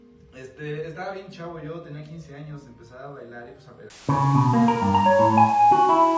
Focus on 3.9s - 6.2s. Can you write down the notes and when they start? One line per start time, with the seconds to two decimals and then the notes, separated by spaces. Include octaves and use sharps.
4.09 C#3
4.35 B2
4.53 A#3
4.68 A#4
4.82 G2
4.94 A#5
5.06 C#5
5.19 A2
5.37 G#5
5.72 F#4
5.89 E4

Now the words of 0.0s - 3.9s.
Este, estaba bien chavo, yo tenía 15 años, empezaba a bailar y pues a ver